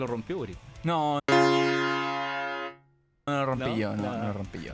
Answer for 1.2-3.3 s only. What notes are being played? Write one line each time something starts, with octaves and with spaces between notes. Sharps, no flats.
C#3 F4